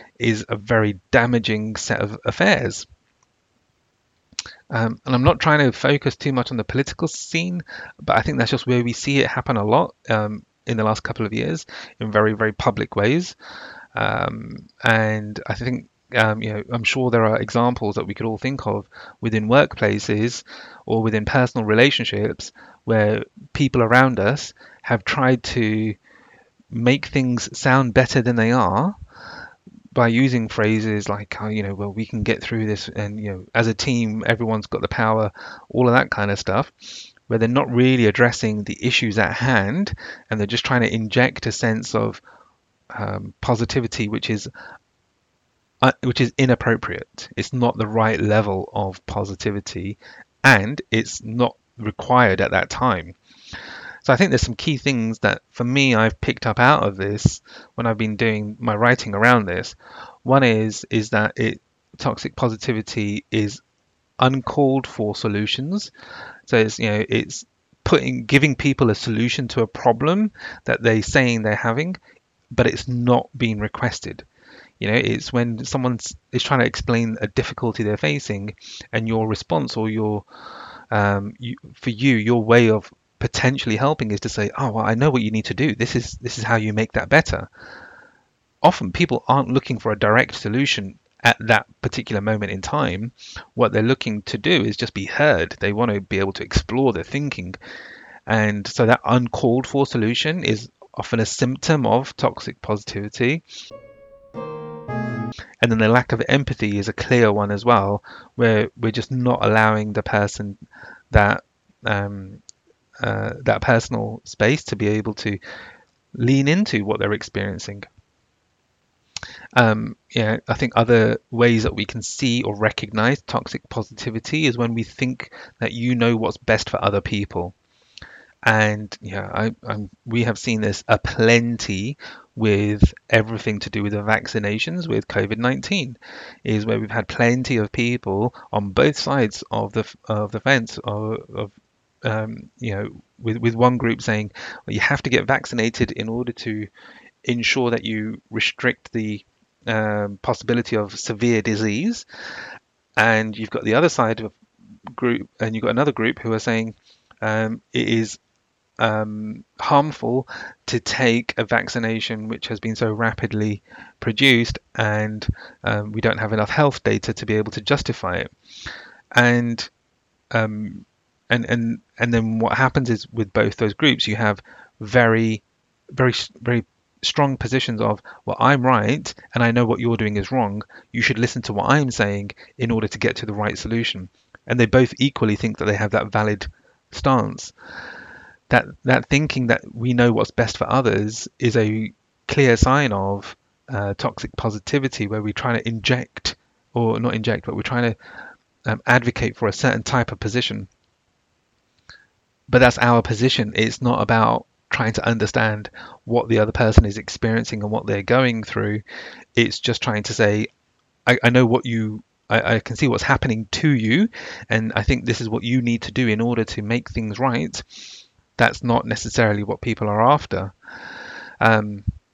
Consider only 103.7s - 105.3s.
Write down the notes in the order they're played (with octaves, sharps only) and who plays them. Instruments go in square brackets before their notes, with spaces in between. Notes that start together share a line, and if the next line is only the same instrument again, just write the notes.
[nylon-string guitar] C#5
D#3 A#3 C5
[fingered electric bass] B2 [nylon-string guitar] A3 F#4 D#5 [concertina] G#4
[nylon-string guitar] A2